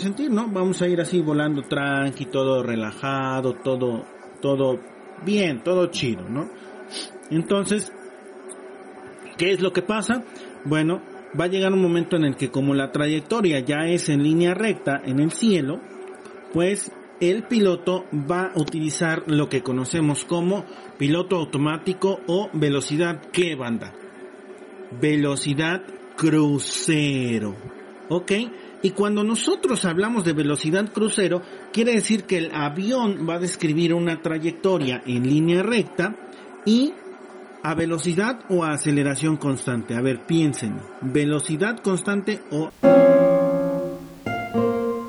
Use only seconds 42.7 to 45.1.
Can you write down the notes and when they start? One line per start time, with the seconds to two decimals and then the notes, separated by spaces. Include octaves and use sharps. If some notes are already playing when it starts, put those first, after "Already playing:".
42.83 E3 F3 C4 C#4 C#5
44.26 F5
44.54 A#3 C5